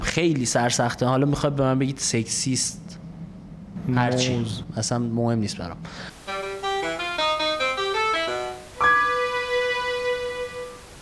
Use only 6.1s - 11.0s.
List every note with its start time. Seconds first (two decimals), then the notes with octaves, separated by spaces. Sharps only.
6.27 G3
6.42 G3
6.63 G4
6.83 E3
6.98 F4
7.19 D#4
7.40 D#4
7.59 C4
7.78 G4
7.94 A4
8.14 E4
8.28 B2
8.81 B4 D6 G#6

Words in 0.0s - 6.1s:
خیلی سرسخته. حالا می‌خواد به من بگید سکسیست هرچی. اصلا مهم نیست برام.